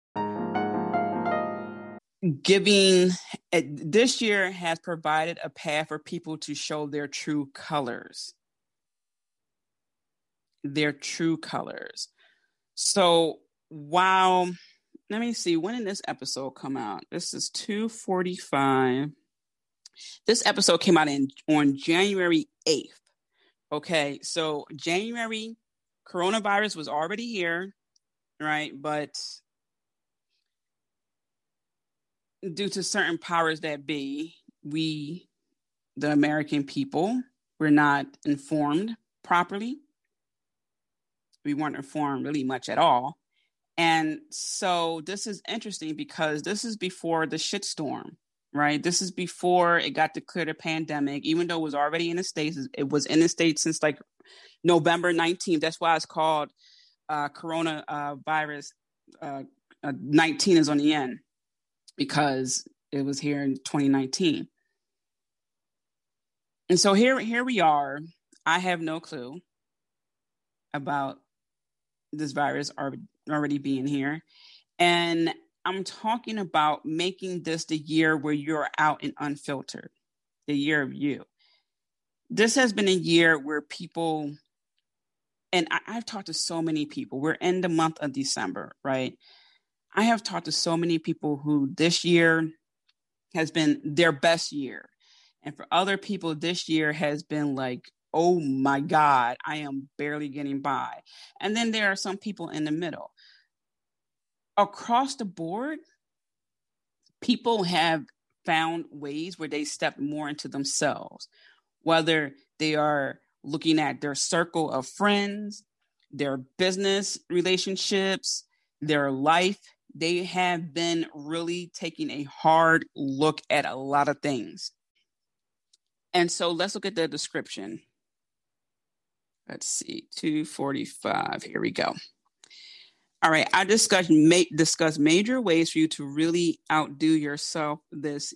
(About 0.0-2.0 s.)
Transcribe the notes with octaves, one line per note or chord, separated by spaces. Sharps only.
G#2 A#5
F3 A#3
G#2 F#5
F3 A#3
G#2 F5
F3 A#3
F5
D#5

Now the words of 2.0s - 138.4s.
giving this year has provided a path for people to show their true colors their true colors. So while let me see when did this episode come out? This is 245. This episode came out in on January 8th. Okay, so January coronavirus was already here, right? But due to certain powers that be, we, the American people, were not informed properly we weren't informed really much at all. And so this is interesting because this is before the shitstorm, right? This is before it got declared a pandemic, even though it was already in the States. It was in the States since like November 19th. That's why it's called uh, Corona uh. Uh, uh 19 is on the end because it was here in 2019. And so here, here we are. I have no clue about this virus are already being here. And I'm talking about making this the year where you're out and unfiltered, the year of you. This has been a year where people, and I, I've talked to so many people. We're in the month of December, right? I have talked to so many people who this year has been their best year. And for other people, this year has been like, oh my God, I am barely getting by. And then there are some people in the middle. Across the board, people have found ways where they step more into themselves, whether they are looking at their circle of friends, their business relationships, their life. They have been really taking a hard look at a lot of things. And so let's look at the description. Let's see, 245. Here we go. All right, I discussed ma- discuss major ways for you to really outdo yourself this